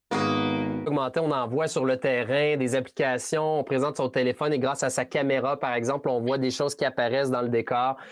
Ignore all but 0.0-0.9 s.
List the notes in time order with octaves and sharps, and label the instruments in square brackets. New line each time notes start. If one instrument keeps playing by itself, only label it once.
[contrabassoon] G#1 [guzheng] G#2 F#4 G#4 [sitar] A#3 [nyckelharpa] B3